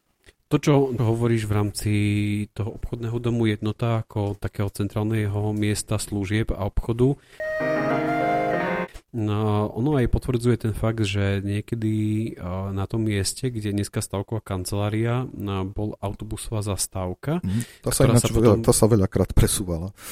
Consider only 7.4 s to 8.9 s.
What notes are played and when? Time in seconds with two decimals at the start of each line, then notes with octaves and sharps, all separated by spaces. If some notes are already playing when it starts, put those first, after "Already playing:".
Already playing: D#5
7.60 C3 D#3
7.75 A#2 C#3
7.90 C3 D#3 F5
8.06 F5
8.21 G#3 C4
8.51 F3 D#5
8.60 F#3
8.67 G#3 C5